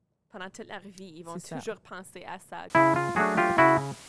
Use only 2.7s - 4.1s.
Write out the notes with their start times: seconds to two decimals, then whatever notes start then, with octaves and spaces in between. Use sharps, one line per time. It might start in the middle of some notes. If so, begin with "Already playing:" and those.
2.75 C#3 E4
2.96 F4
3.16 F#3 A3 D4 F#4 G#4
3.37 F4 G4
3.58 C#3 E4 F#4